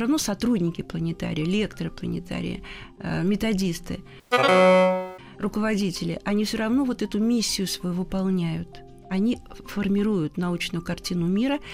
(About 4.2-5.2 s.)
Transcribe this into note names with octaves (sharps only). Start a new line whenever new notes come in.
B3
C3
C#4
F#3